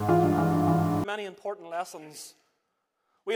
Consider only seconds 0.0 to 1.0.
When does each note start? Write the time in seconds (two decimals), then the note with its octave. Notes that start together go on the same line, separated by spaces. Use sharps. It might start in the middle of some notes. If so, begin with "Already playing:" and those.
Already playing: G#2
0.08 E3 F4
0.23 G2
0.38 E3
0.53 G2
0.68 E3